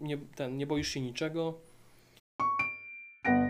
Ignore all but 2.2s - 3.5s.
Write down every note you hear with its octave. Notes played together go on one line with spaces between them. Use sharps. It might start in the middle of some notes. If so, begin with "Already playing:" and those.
C#6
D7
G1 B3 F#5 A#6 D7